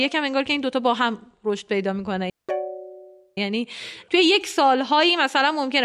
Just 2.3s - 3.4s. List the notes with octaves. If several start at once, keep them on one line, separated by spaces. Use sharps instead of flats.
F#4 C#5 D5 F#5